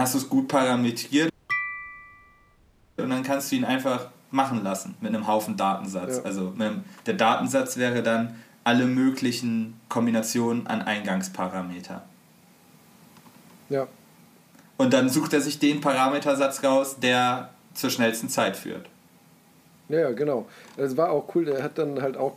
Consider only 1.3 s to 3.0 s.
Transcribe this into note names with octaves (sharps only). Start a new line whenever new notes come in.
D6 B6 D7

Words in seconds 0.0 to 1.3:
hast du es gut parametriert